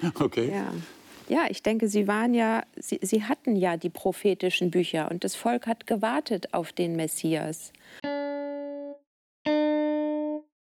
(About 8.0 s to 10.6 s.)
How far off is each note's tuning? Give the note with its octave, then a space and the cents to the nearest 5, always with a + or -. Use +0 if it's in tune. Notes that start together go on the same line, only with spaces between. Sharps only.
D4 -45
D4 +45